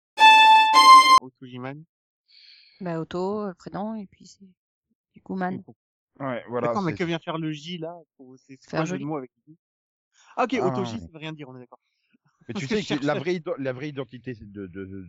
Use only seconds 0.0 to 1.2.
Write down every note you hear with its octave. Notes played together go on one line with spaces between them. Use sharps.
A5
C6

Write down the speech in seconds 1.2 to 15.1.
Autojiman. Bah, auto, le prénom, et puis c'est, du coup, man. Ouais, voilà. D'accord, mais que vient faire le J, là? C'est le jeu de mots avec le J? Ah, ok, Ah, Auto-J, ouais. ça veut rien dire, on est d'accord. Mais tu Parce que sais que la vraie, ido- la vraie identité de, de, de,